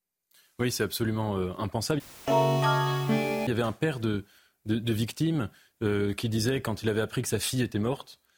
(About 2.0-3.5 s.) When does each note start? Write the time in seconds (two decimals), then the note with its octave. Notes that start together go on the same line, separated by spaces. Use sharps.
2.28 C#3 A#3 F#4 A4 E5 A#5
2.62 D#5 A5 D6 F6 G#6
3.09 A3 D4 G4 G#5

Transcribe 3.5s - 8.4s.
Il y avait un père de, de, victimes qui disait, quand il avait appris que sa fille était morte,